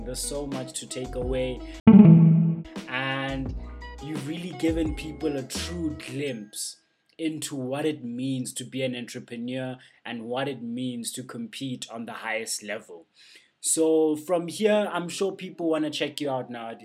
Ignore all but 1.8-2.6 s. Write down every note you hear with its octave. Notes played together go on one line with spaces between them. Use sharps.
A3
G3
G#3
E3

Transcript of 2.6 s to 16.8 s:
and you've really given people a true glimpse into what it means to be an entrepreneur and what it means to compete on the highest level. So from here, I'm sure people want to check you out now.